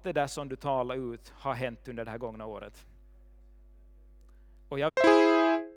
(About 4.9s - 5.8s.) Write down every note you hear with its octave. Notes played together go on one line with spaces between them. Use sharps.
E4 G#4 C5 E5